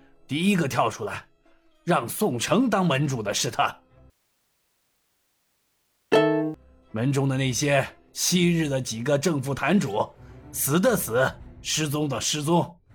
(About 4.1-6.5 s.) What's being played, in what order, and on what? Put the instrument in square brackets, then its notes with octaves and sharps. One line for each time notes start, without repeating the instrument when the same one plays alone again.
[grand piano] D#3 [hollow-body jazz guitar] A4 E5